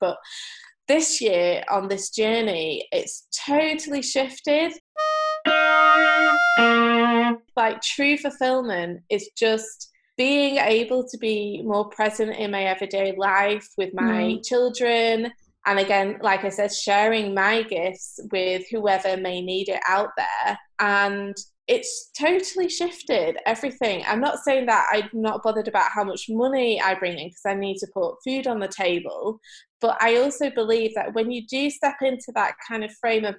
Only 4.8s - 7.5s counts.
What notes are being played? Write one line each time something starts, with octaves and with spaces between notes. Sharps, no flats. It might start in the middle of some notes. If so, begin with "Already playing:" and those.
D#5
D#4 F5
A#3